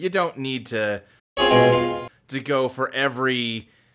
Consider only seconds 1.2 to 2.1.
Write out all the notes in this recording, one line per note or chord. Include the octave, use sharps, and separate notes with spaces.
C4 F4 G#4 C#5
B2 G#3 F4 G5 G#5
F4 F5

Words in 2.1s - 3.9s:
to go for every